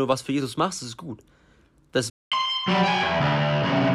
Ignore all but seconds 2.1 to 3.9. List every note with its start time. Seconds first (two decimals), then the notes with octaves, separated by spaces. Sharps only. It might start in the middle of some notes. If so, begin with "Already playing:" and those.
2.33 C6
2.68 F#3 G3
2.83 G5 G#5
3.01 E2
3.21 D2
3.64 C2 F#2